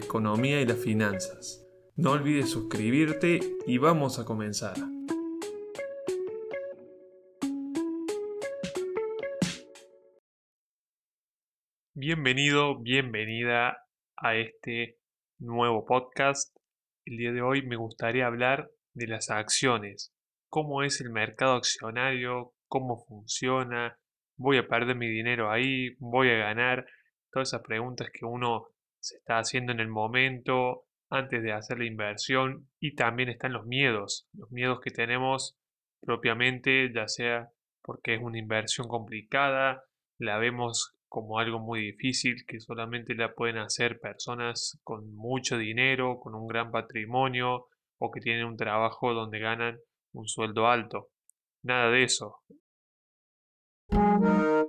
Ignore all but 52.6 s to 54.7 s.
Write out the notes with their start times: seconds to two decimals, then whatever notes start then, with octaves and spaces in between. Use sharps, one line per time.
53.92 F#3 G#3 G#4
54.20 D#4 A#4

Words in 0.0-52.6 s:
economía y las finanzas. No olvides suscribirte y vamos a comenzar. Bienvenido, bienvenida a este nuevo podcast. El día de hoy me gustaría hablar de las acciones, cómo es el mercado accionario, cómo funciona, voy a perder mi dinero ahí, voy a ganar, todas esas preguntas que uno se está haciendo en el momento antes de hacer la inversión y también están los miedos, los miedos que tenemos propiamente, ya sea porque es una inversión complicada, la vemos como algo muy difícil que solamente la pueden hacer personas con mucho dinero, con un gran patrimonio o que tienen un trabajo donde ganan un sueldo alto. Nada de eso.